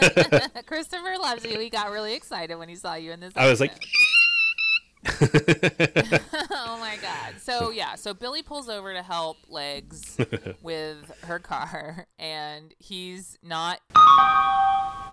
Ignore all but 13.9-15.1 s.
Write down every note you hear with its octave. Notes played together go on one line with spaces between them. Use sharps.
D#6
C#6
G5